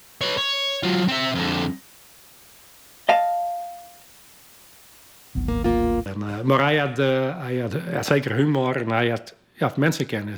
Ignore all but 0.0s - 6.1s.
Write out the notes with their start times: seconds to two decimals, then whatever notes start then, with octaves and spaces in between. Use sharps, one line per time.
0.21 B4 C#5
0.37 C#5
0.83 F#3 F4
1.08 C4 E5
1.35 F2 D3
3.09 D#5 F5 A5
5.35 D1 G#1 B3
5.48 A#3
5.64 A#3 F4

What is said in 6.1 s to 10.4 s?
En, maar hij had, hij had zeker humor. En hij had ja, mensenkennis.